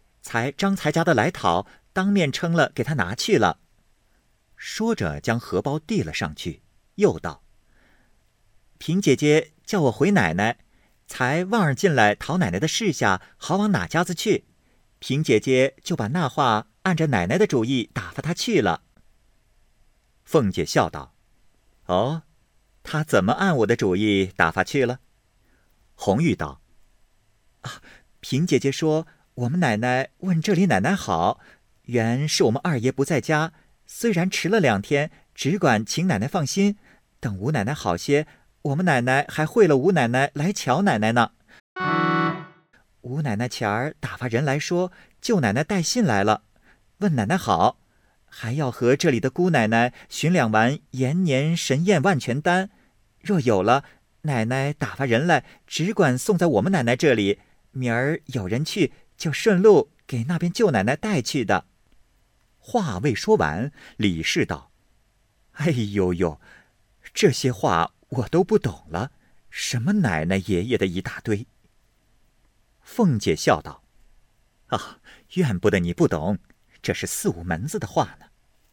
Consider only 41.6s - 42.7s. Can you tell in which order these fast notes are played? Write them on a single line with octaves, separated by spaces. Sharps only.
F#4 F#3 D3 E3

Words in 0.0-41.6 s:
才张才家的来讨，当面称了，给她拿去了。”说着，将荷包递了上去，又道：“平姐姐叫我回奶奶，才望儿进来讨奶奶的事下，好往哪家子去。平姐姐就把那话按着奶奶的主意打发他去了。”凤姐笑道：“哦，他怎么按我的主意打发去了？”红玉道：“啊，平姐姐说，我们奶奶问这里奶奶好，原是我们二爷不在家，虽然迟了两天，只管请奶奶放心。等吴奶奶好些，我们奶奶还会了吴奶奶来瞧奶奶呢。